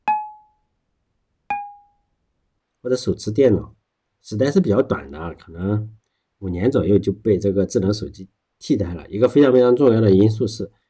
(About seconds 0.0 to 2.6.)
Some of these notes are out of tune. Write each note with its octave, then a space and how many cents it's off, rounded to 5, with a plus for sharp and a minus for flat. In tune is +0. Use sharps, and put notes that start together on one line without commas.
G#5 +40
G#5 -30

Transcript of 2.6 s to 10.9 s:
或者手持电脑时代是比较短的，可能五年左右就被这个智能手机替代了。一个非常非常重要的因素是